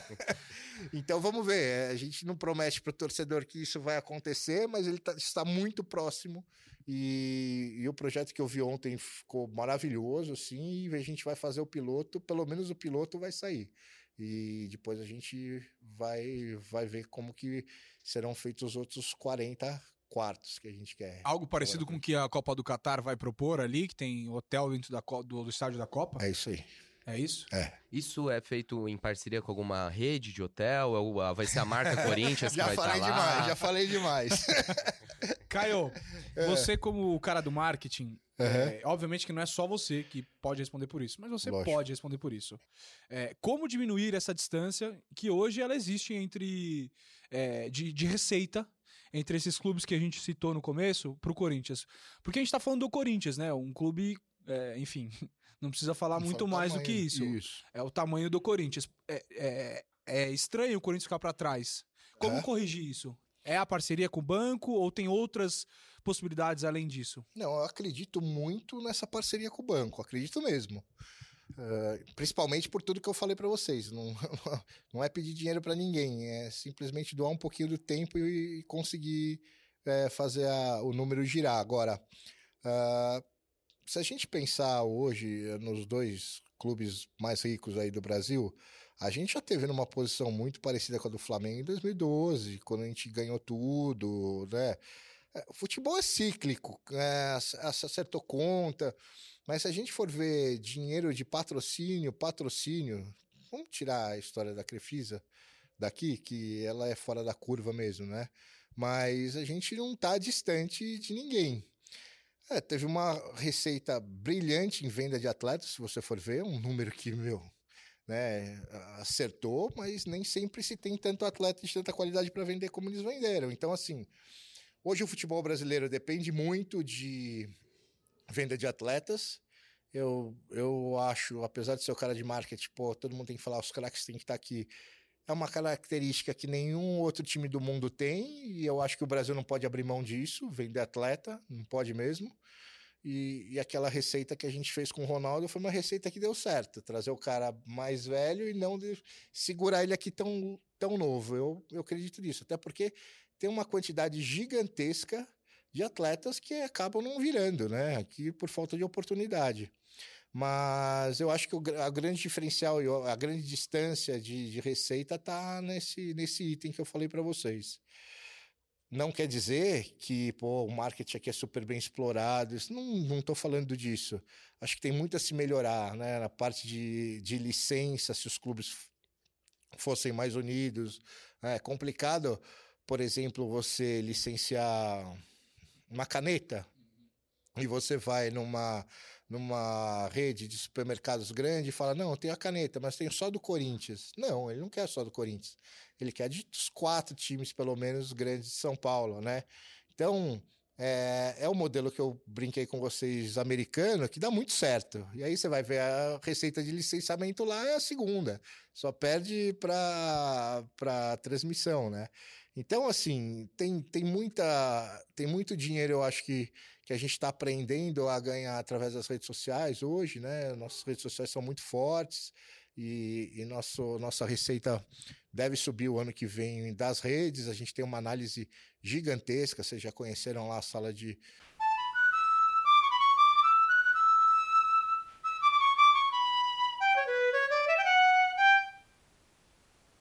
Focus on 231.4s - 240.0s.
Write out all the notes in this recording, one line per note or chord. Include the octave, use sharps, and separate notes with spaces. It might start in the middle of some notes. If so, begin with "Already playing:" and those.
A5
B5
F#6
E6
D6
C#6
B5
C#6
D6
D6
E6
F#6
F#6
E6
E6
D6
D6
C#6
D6
C#6
B5
G5
C#5
B4
C#5
D5
E5
G5
F#5
G5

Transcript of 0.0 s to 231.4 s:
então vamos ver. É, a gente não promete para o torcedor que isso vai acontecer, mas ele tá, está muito próximo. E, e, o projeto que eu vi ontem ficou maravilhoso, assim. E a gente vai fazer o piloto, pelo menos o piloto vai sair. E depois a gente vai, vai ver como que serão feitos os outros 40 quartos que a gente quer. Algo parecido com o que a Copa do Catar vai propor ali, que tem hotel dentro da, do, do estádio da Copa? É isso aí. É isso? É. Isso é feito em parceria com alguma rede de hotel? É vai ser a marca Corinthians que já vai falei estar lá? demais, já falei demais. Caio, é. você como o cara do marketing, uhum. é, obviamente que não é só você que pode responder por isso, mas você Lógico. pode responder por isso. É, como diminuir essa distância que hoje ela existe entre é, de, de receita entre esses clubes que a gente citou no começo para o Corinthians? Porque a gente está falando do Corinthians, né? Um clube é, enfim, não precisa falar muito mais tamanho, do que isso. isso. É o tamanho do Corinthians. É, é, é estranho o Corinthians ficar para trás. Como é? corrigir isso? É a parceria com o banco ou tem outras possibilidades além disso? Não, eu acredito muito nessa parceria com o banco, acredito mesmo. Uh, principalmente por tudo que eu falei para vocês. Não, não é pedir dinheiro para ninguém, é simplesmente doar um pouquinho do tempo e, conseguir é, fazer a, o número girar. Agora, uh, se a gente pensar hoje eh, nos dois clubes mais ricos aí do Brasil, a gente já teve numa posição muito parecida com a do Flamengo em 2012, quando a gente ganhou tudo, né? É, o futebol é cíclico, né? acertou conta, mas se a gente for ver dinheiro de patrocínio, patrocínio, vamos tirar a história da Crefisa daqui, que ela é fora da curva mesmo, né? Mas a gente não está distante de ninguém. É, teve uma receita brilhante em venda de atletas, se você for ver, um número que, meu, né, acertou, mas nem sempre se tem tanto atleta de tanta qualidade para vender como eles venderam. Então, assim, hoje o futebol brasileiro depende muito de venda de atletas eu, eu acho, apesar de ser o cara de marketing, pô, todo mundo tem que falar, os craques têm que estar aqui. É uma característica que nenhum outro time do mundo tem, e eu acho que o Brasil não pode abrir mão disso, vender atleta, não pode mesmo. E, e, aquela receita que a gente fez com o Ronaldo foi uma receita que deu certo. Trazer o cara mais velho e não segurar ele aqui tão, tão novo. Eu, eu acredito nisso. Até porque tem uma quantidade gigantesca de atletas que acabam não virando, né? Aqui por falta de oportunidade. Mas eu acho que o a grande diferencial e a grande distância de, de receita está nesse, nesse item que eu falei para vocês. Não quer dizer que pô, o marketing aqui é super bem explorado. Isso, não estou falando disso. Acho que tem muito a se melhorar né? na parte de, de licença, se os clubes fossem mais unidos. É complicado, por exemplo, você licenciar uma caneta e você vai numa, numa rede de supermercados grande e fala: Não, eu tenho a caneta, mas tenho só do Corinthians. Não, ele não quer só do Corinthians. Ele quer de dos quatro times, pelo menos, grandes de São Paulo, né? Então, é, é o modelo que eu brinquei com vocês americano, que dá muito certo. E aí você vai ver a receita de licenciamento lá é a segunda. Só perde para transmissão, né? Então, assim, tem, tem, muita, tem muito dinheiro, eu acho que, que a gente está aprendendo a ganhar através das redes sociais hoje, né? Nossas redes sociais são muito fortes e, e nosso, nossa receita deve subir o ano que vem das redes. A gente tem uma análise gigantesca, vocês já conheceram lá a sala de,